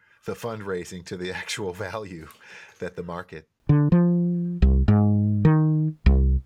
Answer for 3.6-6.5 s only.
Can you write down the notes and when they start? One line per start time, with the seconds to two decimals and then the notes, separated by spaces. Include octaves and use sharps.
3.69 D3
3.92 F3
4.62 C2
4.88 G#2
5.45 D#3
6.06 C2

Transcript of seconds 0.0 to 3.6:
the fundraising to the actual value that the market